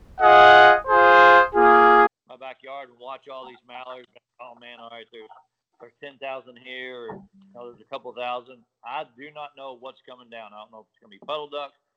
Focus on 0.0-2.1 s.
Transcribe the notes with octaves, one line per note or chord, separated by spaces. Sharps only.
F4 G#4 D#5 F#5
F4 G#4 C5
A#3 F4 G#4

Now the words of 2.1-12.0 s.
my backyard and watch all these mallards. Oh man, all right, there's there's ten thousand here, or you know, there's a couple thousand. I do not know what's coming down. I don't know if it's going to be puddle ducks,